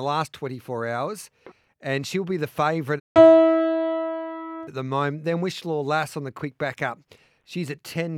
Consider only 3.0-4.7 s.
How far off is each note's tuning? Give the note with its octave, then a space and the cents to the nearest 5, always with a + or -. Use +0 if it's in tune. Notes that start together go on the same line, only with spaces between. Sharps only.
E4 -25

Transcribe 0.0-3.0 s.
last twenty four hours, and she'll be the favourite